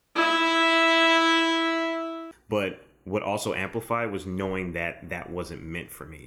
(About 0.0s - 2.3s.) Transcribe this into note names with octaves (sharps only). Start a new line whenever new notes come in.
E4 E5